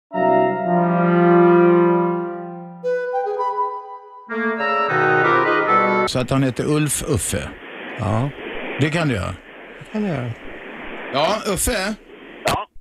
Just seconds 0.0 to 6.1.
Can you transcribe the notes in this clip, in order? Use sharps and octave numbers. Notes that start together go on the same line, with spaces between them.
C2 F#3 D4 E5 F5 A#5
F3 G3
B4
G5
G#4
B5
A3 A#3
C#3 D5 A#5 E6
G#2 B2 D#3 B3 D#4
C4 F4 G4 A#4 B4
D#4 F4 G#4 B4 D#5
B2 G3 F#4 A4